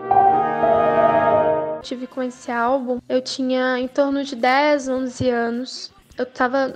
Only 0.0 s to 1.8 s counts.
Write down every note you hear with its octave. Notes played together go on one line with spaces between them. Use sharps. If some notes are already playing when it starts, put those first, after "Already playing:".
Already playing: B2 A#3 D#4 G4
G5
D#3 A#3 D#4 G#4
E5
E5
D#5
E5
E5
E5
D#5